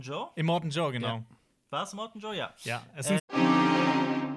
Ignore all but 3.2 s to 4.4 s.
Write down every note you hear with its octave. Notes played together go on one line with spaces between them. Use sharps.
D3 F3 C4 C#4 D#4 G4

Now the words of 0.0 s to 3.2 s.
Joe? Immortan Joe, genau. Ja. War es Immortan Joe? Ja. Ja, es sind